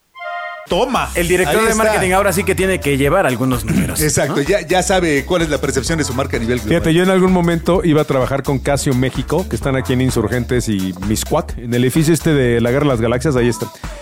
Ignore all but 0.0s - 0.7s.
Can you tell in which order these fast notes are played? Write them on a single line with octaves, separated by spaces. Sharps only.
C6 F5 D#5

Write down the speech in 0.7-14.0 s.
Toma. El director de está. marketing ahora sí que tiene que llevar algunos números. Exacto, ¿no? ya, ya sabe cuál es la percepción de su marca a nivel global. Fíjate, yo en algún momento iba a trabajar con Casio México, que están aquí en Insurgentes y Miscuac, en el edificio este de la Guerra de las Galaxias, ahí está.